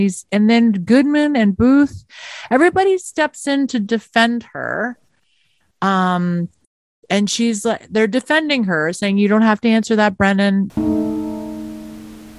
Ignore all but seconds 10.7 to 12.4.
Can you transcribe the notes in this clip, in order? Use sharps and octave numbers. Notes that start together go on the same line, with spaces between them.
A3 D#4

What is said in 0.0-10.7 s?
he's and then Goodman and Booth everybody steps in to defend her um and she's like they're defending her saying you don't have to answer that brennan.